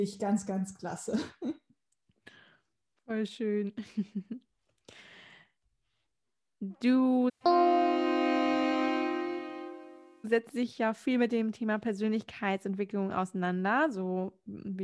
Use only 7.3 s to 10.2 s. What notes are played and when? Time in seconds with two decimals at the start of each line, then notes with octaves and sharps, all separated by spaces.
7.46 C4 D#4 F4